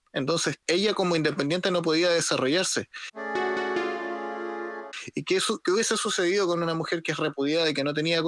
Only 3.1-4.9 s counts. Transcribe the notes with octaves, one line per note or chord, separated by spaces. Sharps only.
A3 C#4 G#4 D5
F#4
F#4
F4
A3 C#4 G#4 D5